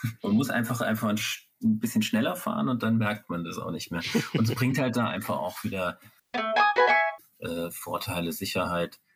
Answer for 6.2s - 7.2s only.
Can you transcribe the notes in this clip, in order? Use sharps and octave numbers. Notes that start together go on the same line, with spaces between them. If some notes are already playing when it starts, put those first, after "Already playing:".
A3 B3
G#5 C6 D#6
F#4 B4 G#5
E5 G#5 C#6